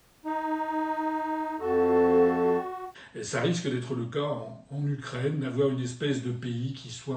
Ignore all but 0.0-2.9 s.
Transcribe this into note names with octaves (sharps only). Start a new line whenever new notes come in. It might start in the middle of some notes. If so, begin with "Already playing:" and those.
D#4
F2 F#4 A4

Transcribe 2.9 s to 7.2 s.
ça risque d'être le cas en, en Ukraine, d'avoir une espèce de pays qui soit